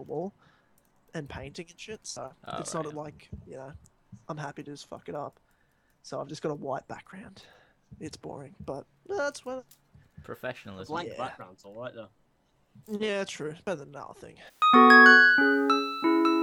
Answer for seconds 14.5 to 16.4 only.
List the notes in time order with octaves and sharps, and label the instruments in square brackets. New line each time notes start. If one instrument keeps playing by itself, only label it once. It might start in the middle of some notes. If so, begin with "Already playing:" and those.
[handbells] D#6
B3 F#4 A4 C#6
G#6
F#6
C#4 G#4
E6
C#4 E4 G#4
E6